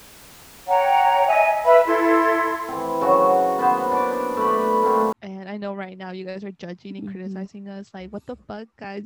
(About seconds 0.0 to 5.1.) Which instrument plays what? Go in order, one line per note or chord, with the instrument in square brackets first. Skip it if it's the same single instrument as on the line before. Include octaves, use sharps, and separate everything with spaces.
[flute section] C#5 F#5 G5 A#5
D#5 E5 G#5
B4 E5 B5
E4 A4 C6
[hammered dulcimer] E3 C4
C#3 F#3 F#4 A#5
A#3 B3 B4 C5
D4 D6
A3 B4 B5
A3 A#3 C4